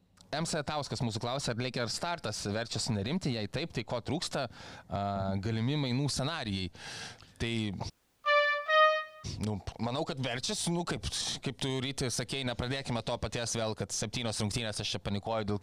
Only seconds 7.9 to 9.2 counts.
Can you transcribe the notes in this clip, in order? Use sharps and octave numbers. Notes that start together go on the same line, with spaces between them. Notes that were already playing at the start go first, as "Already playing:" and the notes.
D5
D#5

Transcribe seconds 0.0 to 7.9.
MC Tauskas mūsų klausė, ar ar startas verčia sunerimti, jei taip, tai ko trūksta, a, galimi mainų scenarijai. Tai,